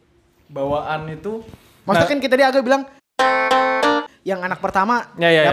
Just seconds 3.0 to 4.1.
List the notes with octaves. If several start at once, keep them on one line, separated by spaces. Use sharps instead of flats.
A3 C4
A3 C4
A#3 D4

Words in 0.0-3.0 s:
Bawaan itu Maksudnya Nah, kan kita dia agak bilang